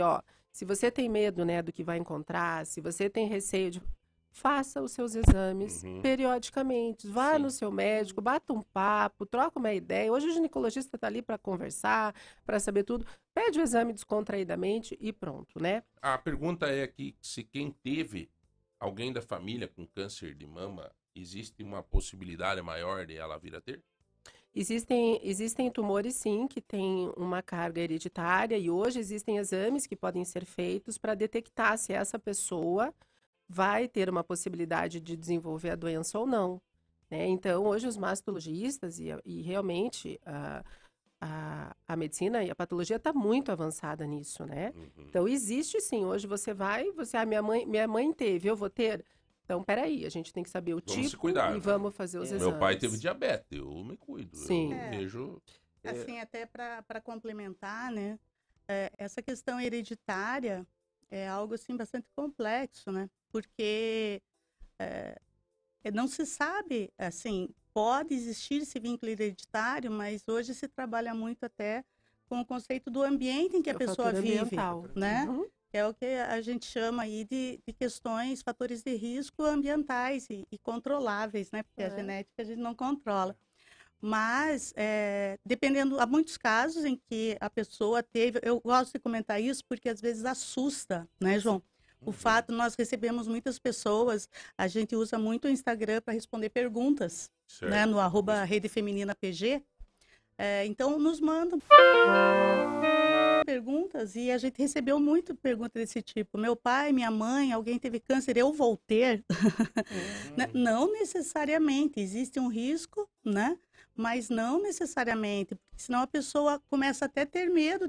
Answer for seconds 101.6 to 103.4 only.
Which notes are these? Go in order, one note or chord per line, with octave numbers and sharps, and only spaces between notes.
D5
F4 C5
A#4
G3
C5
A#2
D4
D#4 D#5
D3